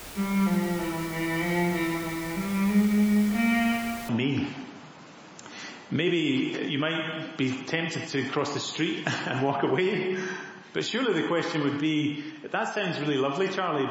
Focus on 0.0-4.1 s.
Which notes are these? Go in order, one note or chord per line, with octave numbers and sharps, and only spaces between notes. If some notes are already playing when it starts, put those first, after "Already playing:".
G3
F3
E3
E3
F3
E3
E3
G3
G#3
A#3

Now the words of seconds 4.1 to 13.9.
me. Maybe you might be tempted to cross the street and walk away, but surely the question would be, that sounds really lovely Charlie,